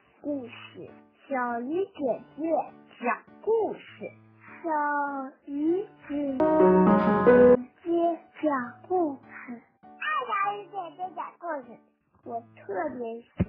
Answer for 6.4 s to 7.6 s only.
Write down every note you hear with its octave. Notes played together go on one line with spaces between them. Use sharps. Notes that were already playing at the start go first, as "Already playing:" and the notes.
Already playing: D#4 F#4 G#4 D#5
F#3 F#4
G#3 G#4
G#3 G#4
B3 B4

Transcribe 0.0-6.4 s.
故事，小鱼姐姐讲故事，小鱼姐